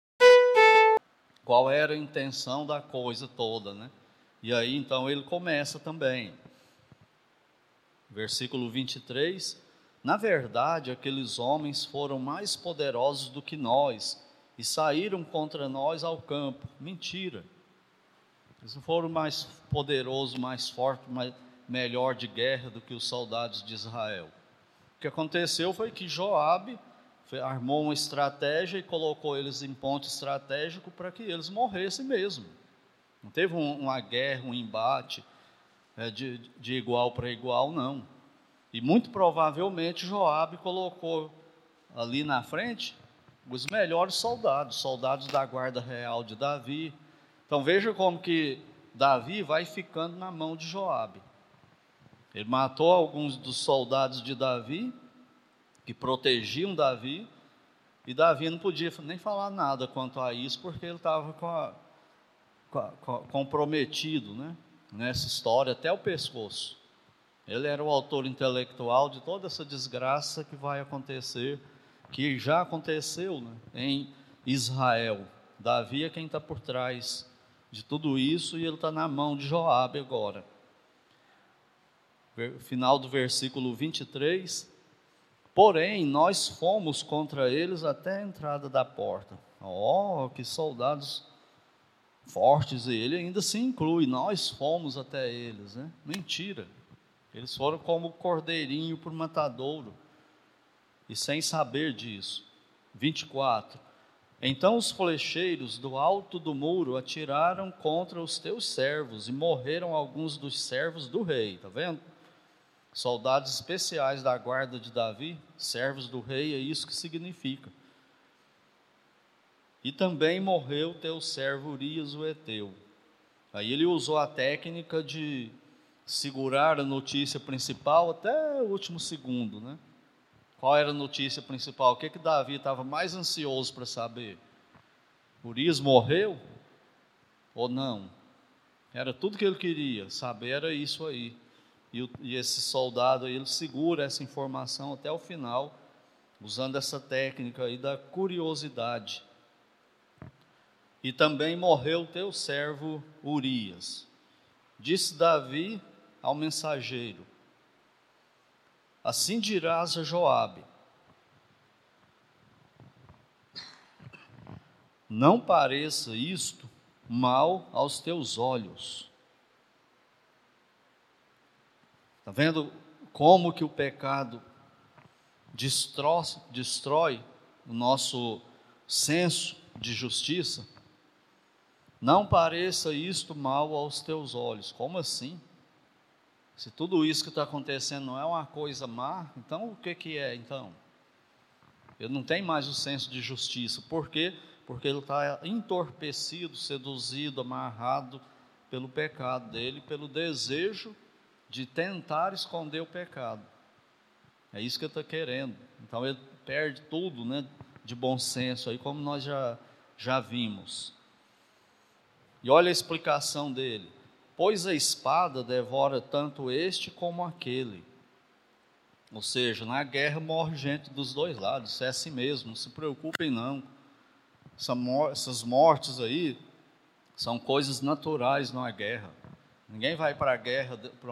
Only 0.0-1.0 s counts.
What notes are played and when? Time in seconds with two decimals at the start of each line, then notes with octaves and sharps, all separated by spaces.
0.21 B4
0.56 A4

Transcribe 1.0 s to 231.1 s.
qual era a intenção da coisa toda, né? E aí então ele começa também. Versículo 23. Na verdade, aqueles homens foram mais poderosos do que nós e saíram contra nós ao campo. Mentira. Eles não foram mais poderosos, mais fortes, mais, melhor de guerra do que os soldados de Israel. O que aconteceu foi que Joabe armou uma estratégia e colocou eles em ponto estratégico para que eles morressem mesmo. Não teve um, uma guerra, um embate é, de, de igual para igual, não. E muito provavelmente Joabe colocou ali na frente os melhores soldados, soldados da guarda real de Davi. Então veja como que Davi vai ficando na mão de Joabe. Ele matou alguns dos soldados de Davi que protegiam Davi, e Davi não podia nem falar nada quanto a isso, porque ele estava comprometido né, nessa história até o pescoço. Ele era o autor intelectual de toda essa desgraça que vai acontecer que já aconteceu né, em Israel. Davi é quem está por trás de tudo isso e ele está na mão de Joabe agora. Final do versículo 23. Porém, nós fomos contra eles até a entrada da porta. Oh, que soldados fortes! E ele ainda se inclui. Nós fomos até eles, né? Mentira. Eles foram como cordeirinho por matadouro e sem saber disso. 24. Então os flecheiros do alto do muro atiraram contra os teus servos e morreram alguns dos servos do rei, está vendo? Soldados especiais da guarda de Davi, servos do rei, é isso que significa. E também morreu teu servo Urias o Eteu. Aí ele usou a técnica de segurar a notícia principal até o último segundo, né? Qual era a notícia principal? O que, que Davi estava mais ansioso para saber? Urias morreu ou não? Era tudo que ele queria saber, era isso aí. E, e esse soldado ele segura essa informação até o final, usando essa técnica aí da curiosidade. E também morreu teu servo Urias. Disse Davi ao mensageiro: Assim dirás a Joabe: Não pareça isto mal aos teus olhos. Está vendo como que o pecado destrói, destrói o nosso senso de justiça? Não pareça isto mal aos teus olhos. Como assim? Se tudo isso que está acontecendo não é uma coisa má, então o que, que é então? Ele não tem mais o senso de justiça. Por quê? Porque ele está entorpecido, seduzido, amarrado pelo pecado dele, pelo desejo de tentar esconder o pecado. É isso que ele está querendo. Então ele perde tudo né, de bom senso, aí como nós já, já vimos. E olha a explicação dele pois a espada devora tanto este como aquele. Ou seja, na guerra morre gente dos dois lados, isso é assim mesmo, não se preocupem não. essas mortes aí são coisas naturais numa guerra. Ninguém vai para guerra, para